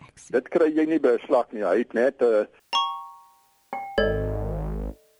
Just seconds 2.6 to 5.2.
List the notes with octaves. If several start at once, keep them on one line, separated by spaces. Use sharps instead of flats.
G5 A#5 C#6
G5
G#1 A4 D5 D#5